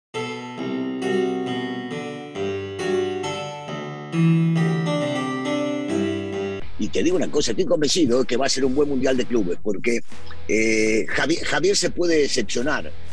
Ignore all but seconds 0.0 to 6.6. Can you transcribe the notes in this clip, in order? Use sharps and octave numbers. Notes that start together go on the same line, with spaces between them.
B2 A4
C2
C2 F#4
B2
D3
G2
G2 F#4
D3 A4
D2
E3
D2 G4
D4
C3
G4
D3 D4
G2 E4
G2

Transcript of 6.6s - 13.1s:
Y te digo una cosa, estoy convencido de que va a ser un buen Mundial de Clubes, porque eh, Javier, se puede decepcionar